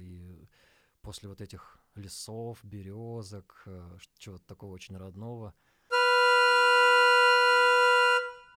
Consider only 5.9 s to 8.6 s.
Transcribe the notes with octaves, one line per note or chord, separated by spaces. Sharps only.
B4 F6